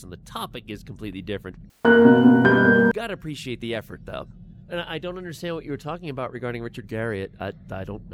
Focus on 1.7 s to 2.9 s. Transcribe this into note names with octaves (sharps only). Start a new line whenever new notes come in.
A#3 F#6
B2
B2
G3 G6
A#3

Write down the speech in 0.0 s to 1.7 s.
on the topic, is completely different.